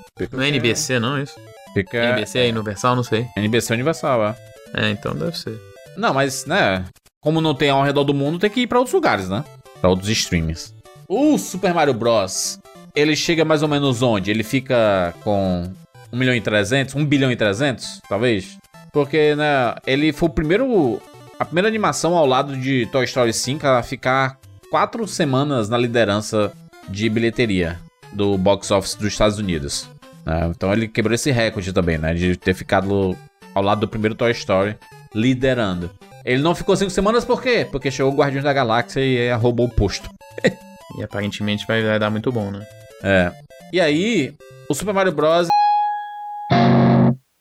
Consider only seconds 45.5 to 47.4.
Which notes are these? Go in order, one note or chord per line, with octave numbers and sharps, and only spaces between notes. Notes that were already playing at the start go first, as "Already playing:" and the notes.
Already playing: G#5
C3 F#3 A#3 F5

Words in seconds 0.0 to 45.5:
Peacock Não é NBC, não, isso? Fica... NBC é Universal, não sei. NBC Universal, é. É, então deve ser. Não, mas, né? Como não tem ao redor do mundo, tem que ir pra outros lugares, né? Pra outros streams. O Super Mario Bros. Ele chega mais ou menos onde? Ele fica com 1 milhão e 300, 1 bilhão e 300, talvez. Porque, né, ele foi o primeiro. A primeira animação ao lado de Toy Story 5 a ficar quatro semanas na liderança de bilheteria do box office dos Estados Unidos. né? então ele quebrou esse recorde também, né? De ter ficado ao lado do primeiro Toy Story liderando. Ele não ficou cinco semanas por quê? Porque chegou o Guardiões da Galáxia e eh, roubou o posto. E aparentemente vai, vai dar muito bom, né? É. E aí, o Super Mario Bros.